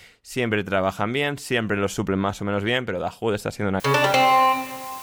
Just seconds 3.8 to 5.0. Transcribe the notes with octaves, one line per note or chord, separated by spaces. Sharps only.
C#3
D4
G3
C4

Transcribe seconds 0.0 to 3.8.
Siempre trabajan bien, siempre los suplen más o menos bien, pero Dahoud está siendo una